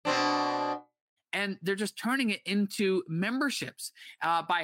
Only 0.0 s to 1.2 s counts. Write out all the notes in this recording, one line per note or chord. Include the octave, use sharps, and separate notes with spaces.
B2 C4 D4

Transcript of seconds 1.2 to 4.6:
and they're just turning it into memberships uh, by